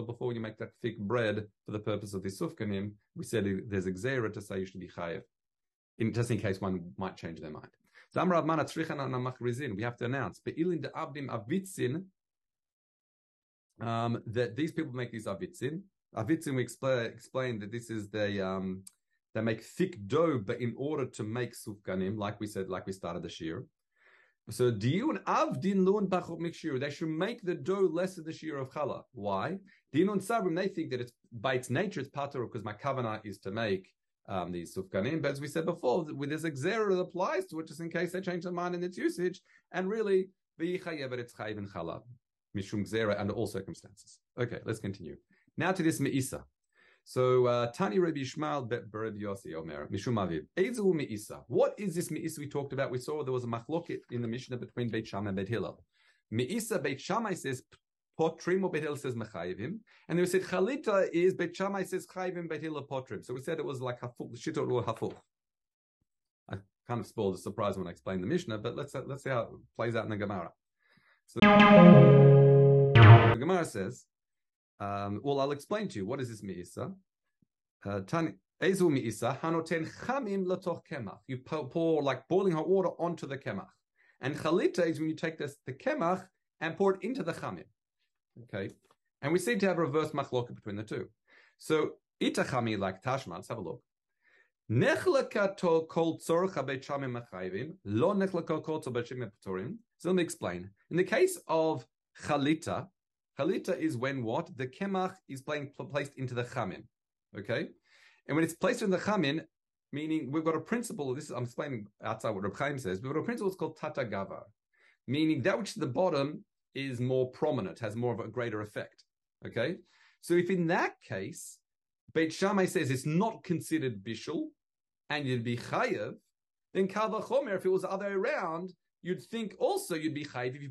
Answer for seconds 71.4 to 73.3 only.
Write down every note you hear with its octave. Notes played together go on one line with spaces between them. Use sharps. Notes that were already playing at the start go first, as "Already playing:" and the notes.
G#3
G#3
F3
C#3
A#2
G#2
A#2